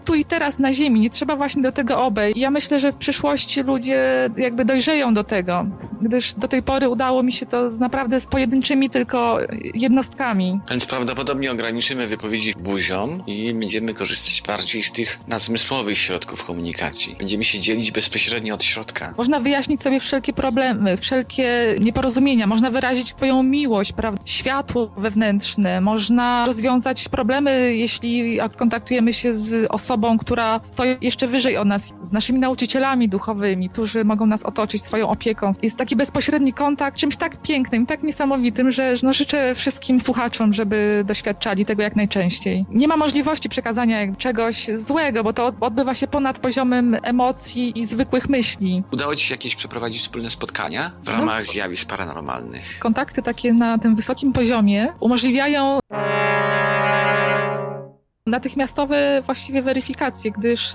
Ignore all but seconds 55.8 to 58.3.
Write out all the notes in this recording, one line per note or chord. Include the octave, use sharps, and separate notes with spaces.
C#3 G3 G#3